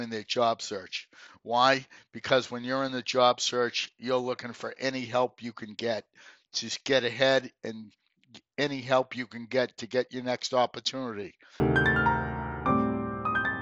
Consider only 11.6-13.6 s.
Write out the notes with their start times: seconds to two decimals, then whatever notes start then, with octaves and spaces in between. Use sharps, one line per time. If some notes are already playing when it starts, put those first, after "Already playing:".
Already playing: D2 C3 D#3 A3
11.76 G6
11.86 A6
11.96 F6
12.06 A#5
12.66 A2 G3 C4 D6
13.25 D#6
13.35 G6
13.45 A6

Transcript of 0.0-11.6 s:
in their job search. Why? Because when you're in the job search, you're looking for any help you can get to get ahead and any help you can get to get your next opportunity.